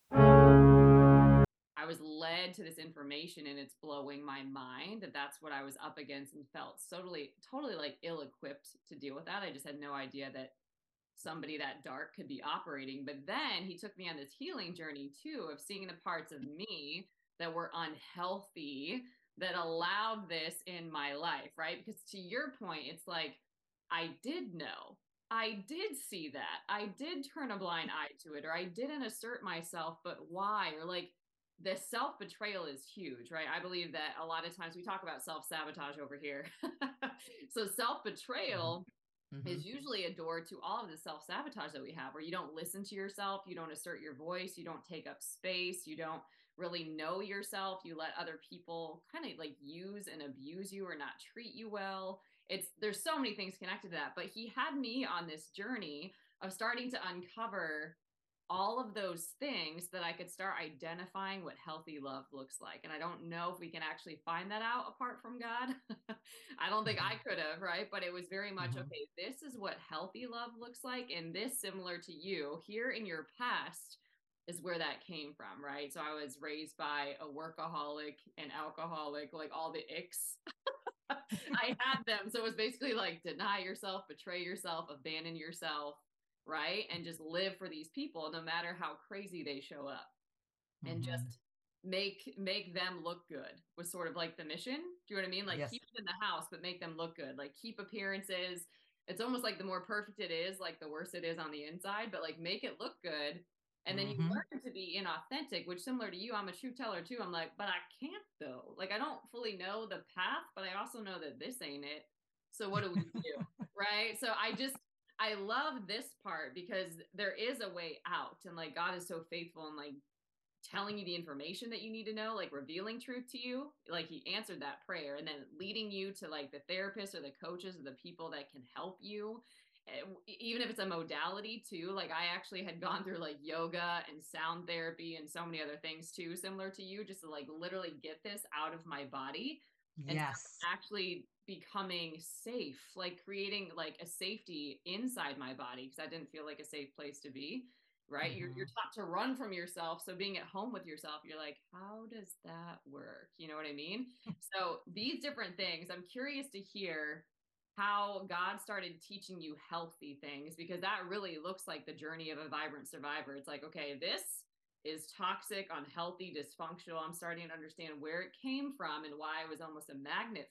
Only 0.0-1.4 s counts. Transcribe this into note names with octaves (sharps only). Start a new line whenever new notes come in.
C#2 C#3 A3 C#4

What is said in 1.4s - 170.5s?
I was led to this information and it's blowing my mind that that's what I was up against and felt totally, totally like ill equipped to deal with that. I just had no idea that somebody that dark could be operating. But then he took me on this healing journey too of seeing the parts of me that were unhealthy that allowed this in my life, right? Because to your point, it's like, I did know. I did see that. I did turn a blind eye to it, or I didn't assert myself, but why? Or like, the self betrayal is huge, right? I believe that a lot of times we talk about self sabotage over here. so self betrayal mm-hmm. is mm-hmm. usually a door to all of the self sabotage that we have, where you don't listen to yourself, you don't assert your voice, you don't take up space, you don't really know yourself, you let other people kind of like use and abuse you or not treat you well. It's there's so many things connected to that, but he had me on this journey of starting to uncover all of those things that I could start identifying what healthy love looks like. And I don't know if we can actually find that out apart from God. I don't think I mm-hmm. could have, right? But it was very much mm-hmm. okay, this is what healthy love looks like. And this, similar to you, here in your past, is where that came from, right? So I was raised by a workaholic, an alcoholic, like all the icks. I had them. So it was basically like deny yourself, betray yourself, abandon yourself right? And just live for these people no matter how crazy they show up. Mm-hmm. And just make make them look good was sort of like the mission. Do you know what I mean? Like yes. keep it in the house, but make them look good. Like keep appearances. It's almost like the more perfect it is, like the worse it is on the inside, but like make it look good. And then mm-hmm. you learn to be inauthentic, which similar to you, I'm a true teller too. I'm like, but I can't though. Like I don't fully know the path, but I also know that this ain't it. So what do we do? right. So I just I love this part because there is a way out and like God is so faithful and like telling you the information that you need to know, like revealing truth to you. Like he answered that prayer and then leading you to like the therapist or the coaches or the people that can help you. Eh, even if it's a modality too, like I actually had gone through like yoga and sound therapy and so many other things too, similar to you, just to like literally get this out of my body. Yes. actually becoming safe, like creating like a safety inside my body because I didn't feel like a safe place to be. Right. Mm-hmm. You're, you're taught to run from yourself. So being at home with yourself, you're like, how does that work? You know what I mean? so these different things, I'm curious to hear how God started teaching you healthy things because that really looks like the journey of a vibrant survivor. It's like, okay, this is toxic, unhealthy, dysfunctional. I'm starting to understand where it came from and why I was almost a magnet